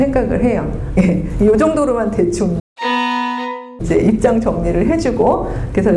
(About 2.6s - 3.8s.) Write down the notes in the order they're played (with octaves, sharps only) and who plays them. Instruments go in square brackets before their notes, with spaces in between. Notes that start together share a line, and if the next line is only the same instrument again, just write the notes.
[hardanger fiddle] B3 A#5